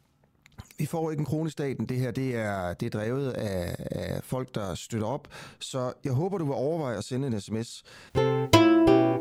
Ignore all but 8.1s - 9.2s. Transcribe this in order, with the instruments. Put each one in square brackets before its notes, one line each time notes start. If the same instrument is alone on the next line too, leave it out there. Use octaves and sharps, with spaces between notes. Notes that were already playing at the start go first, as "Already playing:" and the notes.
[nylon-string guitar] C3 C4 A4
[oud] E4 [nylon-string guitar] F4
[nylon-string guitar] B2 C#4 G4